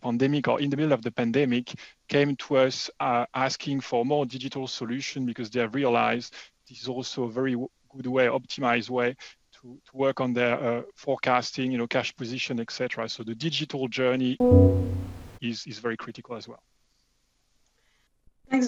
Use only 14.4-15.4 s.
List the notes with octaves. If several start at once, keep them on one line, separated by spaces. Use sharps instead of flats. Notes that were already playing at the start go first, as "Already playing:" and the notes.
Already playing: B3
F#2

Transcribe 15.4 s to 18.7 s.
is, is very critical as well. Thanks,